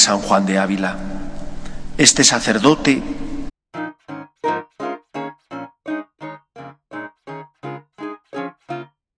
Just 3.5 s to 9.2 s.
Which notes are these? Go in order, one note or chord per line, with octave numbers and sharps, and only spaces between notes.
A#2 F3 A#3 D#4
G#2 D#3 C#4
G#2 F3 A#3 D#4 A#4
G#3 C#4 F4 A#4
D#3 A#3 C#4 G#4 C#5
A#2 F3 C#4
G#3 D#4 C#5
D#3 G#3 D#4 C#5
F2 C#3 A#3
A#2 G#3 D#4 C#5
D#3 C#4 G#4 C#5
C#3 G#3 F4 A#4
G#3 D#4 G#4
F3 C#4 G#4 C#5
C#3 A#3 F4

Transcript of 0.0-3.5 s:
San Juan de Ávila. Este sacerdote